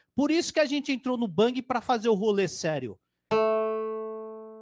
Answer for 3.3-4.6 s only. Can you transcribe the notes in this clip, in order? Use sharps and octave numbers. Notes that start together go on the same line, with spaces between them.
A3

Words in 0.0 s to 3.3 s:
Por isso que a gente entrou no Bang para fazer o rolê sério.